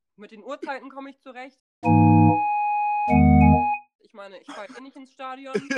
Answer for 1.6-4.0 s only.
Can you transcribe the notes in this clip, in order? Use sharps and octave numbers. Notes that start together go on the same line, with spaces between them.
G#2 E3 A#3 D#4 G#5
E2 D#3 G#3 B3 F#5
G#5